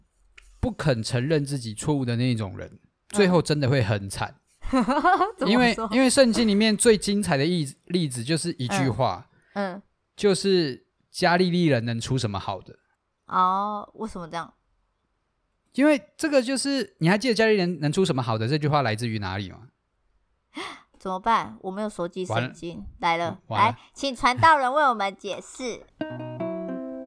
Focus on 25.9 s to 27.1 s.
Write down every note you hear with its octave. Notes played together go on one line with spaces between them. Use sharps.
D#4
B2
D#4
F#3 E4
C4